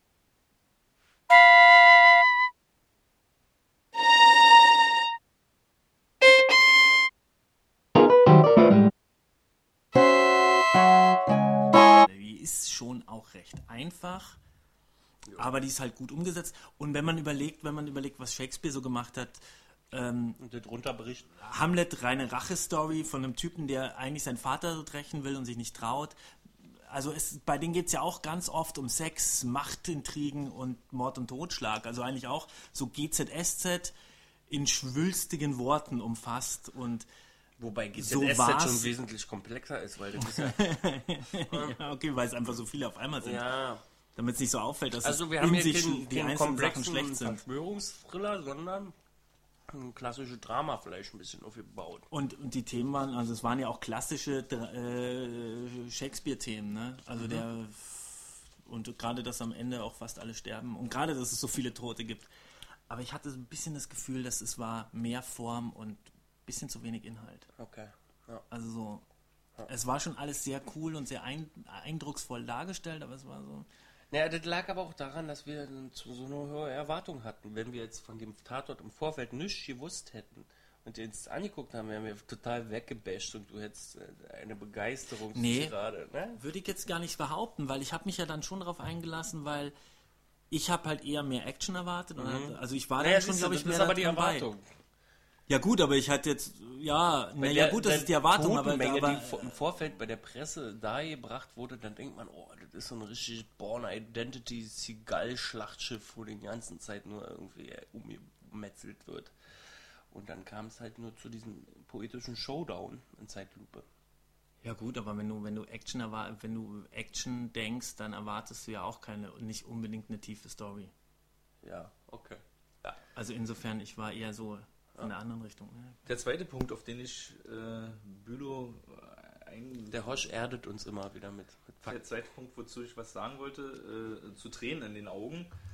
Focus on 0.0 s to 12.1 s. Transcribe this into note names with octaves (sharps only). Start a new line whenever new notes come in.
F5 B5
A#5
C5
C6
B3 D#4 F4 G#4 A#4
B4
D#3 F#3 G3 E4 G4 C5
A#4 D5
A3 E4 F4 B4 C5 D5
A2 G3 G#3
C#4 F#4 C5 E5 C6
F#3 C#5 F#5
C#3 G#3 G#5
G#3 E4 C#5 D#5 G#5 A5 C6